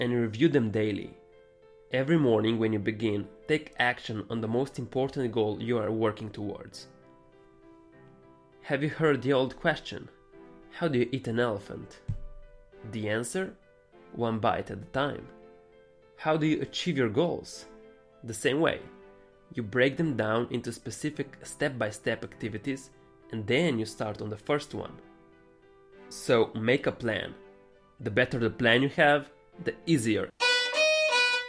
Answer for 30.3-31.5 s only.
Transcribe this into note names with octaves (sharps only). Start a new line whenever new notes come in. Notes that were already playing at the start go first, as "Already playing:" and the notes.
B4
D#5
B4